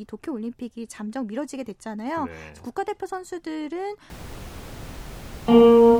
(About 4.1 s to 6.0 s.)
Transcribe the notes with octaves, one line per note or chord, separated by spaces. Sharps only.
A#3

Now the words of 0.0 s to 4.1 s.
이 도쿄 올림픽이 잠정 미뤄지게 됐잖아요. 네. 국가대표 선수들은